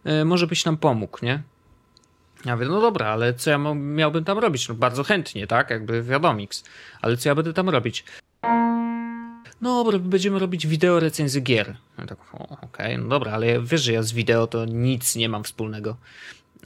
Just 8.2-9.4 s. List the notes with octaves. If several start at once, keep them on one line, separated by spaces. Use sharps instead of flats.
A#3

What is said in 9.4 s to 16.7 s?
No, będziemy robić wideo recenzję gier. Ja tak, okej, no dobra, ale wiesz, że ja z wideo to nic nie mam wspólnego.